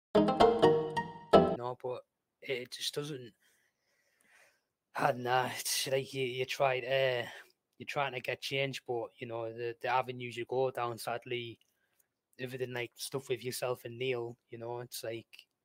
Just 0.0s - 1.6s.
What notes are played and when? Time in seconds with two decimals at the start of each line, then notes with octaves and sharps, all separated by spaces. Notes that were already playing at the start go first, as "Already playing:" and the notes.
0.15 G#3 D#4
0.28 C4
0.40 A2 C4 A#4 F5 F#5 C6
0.63 D#3 F#4 A#5
0.97 A#5
1.33 F2 F3 G3 B3 C4 E4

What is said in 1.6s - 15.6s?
know. But it just doesn't. And uh, it's like you, you tried, uh, you're trying to get change, but you know the the avenues you go down. Sadly, everything like stuff with yourself and Neil, you know, it's like